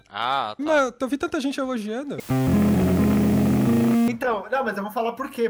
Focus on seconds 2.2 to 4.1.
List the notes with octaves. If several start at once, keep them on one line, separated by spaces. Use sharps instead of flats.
C3
F2
G#3
C3
F#3
F2
C3 G#3
F2
C3
C3
G#2 A#3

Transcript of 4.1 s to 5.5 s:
Então, não, mas eu vou falar por quê?